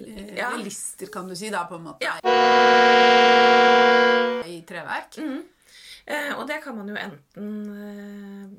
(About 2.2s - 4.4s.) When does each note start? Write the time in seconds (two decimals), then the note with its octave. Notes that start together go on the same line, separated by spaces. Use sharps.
2.26 A#3 F#4 B4